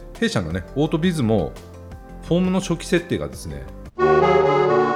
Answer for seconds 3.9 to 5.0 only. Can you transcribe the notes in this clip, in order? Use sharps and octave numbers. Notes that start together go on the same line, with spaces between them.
D#2 F#4
F#3 G#4
D3 G#4
A#2 F#4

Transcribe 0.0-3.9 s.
弊社のねオートビズもフォームの初期設定がですね